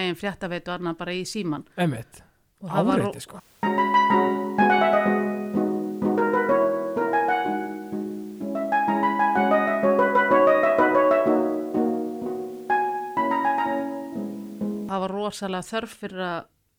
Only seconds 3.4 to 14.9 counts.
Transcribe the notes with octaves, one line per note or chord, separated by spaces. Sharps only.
G#3 C#4 F#4 A#5
B5
B5
G#3 C#4 F#4 A#5
G#3 B3 F#4 G#5
F#5
E5
D#5
G#3 B3 F#4
G#3 B3 D#4 F#4
G#3 B3 D#4 F#4
A#4
B4
B3 E4 C#5
B3 E4 A#4
G#5
F#5
G#3 D#4 F#4
G#3 D#4 F#4
G#3 C#4 E4
E5
G#5
G#3 C#4 E4 A#5
B5
G#5
G#3 C#4 F#4 F#5
D#5
E5
G#3 C#4 F#4 C#5
B4
B4
B3 D#4 F#4 C#5
D#5
E5
B3 D#4 F#4 B4
C#5
E5
A#3 D#4 F#4
A#3 D#4 F#4
B3 F#4
B3 F#4 G#5
A#3 C#4 E4 B5
A#5
G#5
A#5
A#3 C#4 E4
G#3 B3 E4
G#3 B3 E4